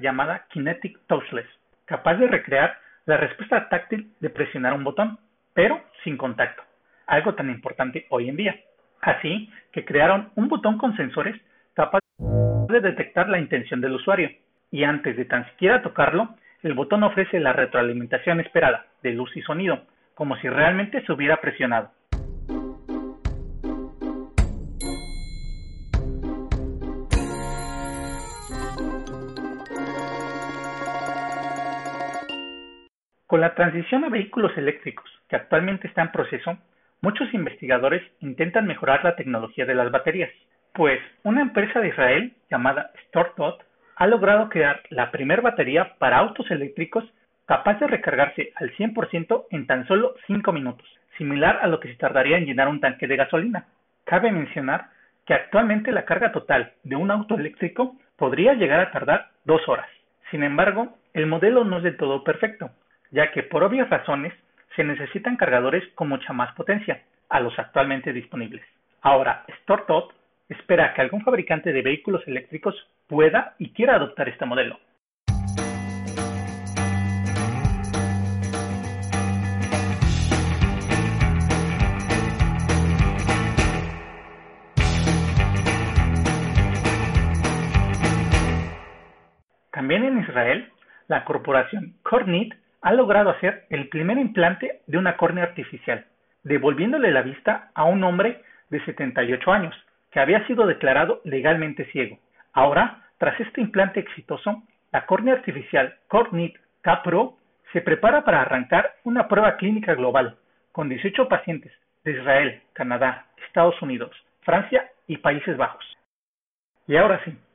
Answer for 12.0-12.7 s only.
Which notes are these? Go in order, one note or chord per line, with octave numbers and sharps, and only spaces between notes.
A1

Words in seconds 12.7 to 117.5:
de detectar la intención del usuario, y antes de tan siquiera tocarlo, el botón ofrece la retroalimentación esperada de luz y sonido, como si realmente se hubiera presionado. Con la transición a vehículos eléctricos, que actualmente está en proceso, muchos investigadores intentan mejorar la tecnología de las baterías, pues una empresa de Israel llamada StoreTot ha logrado crear la primera batería para autos eléctricos capaz de recargarse al 100% en tan solo 5 minutos, similar a lo que se tardaría en llenar un tanque de gasolina. Cabe mencionar que actualmente la carga total de un auto eléctrico podría llegar a tardar 2 horas. Sin embargo, el modelo no es del todo perfecto, ya que por obvias razones se necesitan cargadores con mucha más potencia a los actualmente disponibles. Ahora, StoreTot espera que algún fabricante de vehículos eléctricos pueda y quiera adoptar este modelo. También en Israel, la corporación Kornit ha logrado hacer el primer implante de una córnea artificial, devolviéndole la vista a un hombre de 78 años, que había sido declarado legalmente ciego. Ahora, tras este implante exitoso, la córnea artificial Cornit K-Pro se prepara para arrancar una prueba clínica global con 18 pacientes de Israel, Canadá, Estados Unidos, Francia y Países Bajos. Y ahora sí,